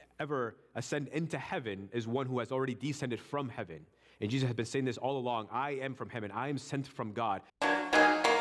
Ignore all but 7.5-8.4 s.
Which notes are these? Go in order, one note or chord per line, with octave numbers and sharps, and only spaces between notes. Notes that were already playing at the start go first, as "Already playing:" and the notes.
F#3 A#3 D4
F#3 A#3 D#4 G#4
F#3 A#3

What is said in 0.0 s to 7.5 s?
ever ascend into heaven is one who has already descended from heaven. And Jesus has been saying this all along I am from heaven, I am sent from God.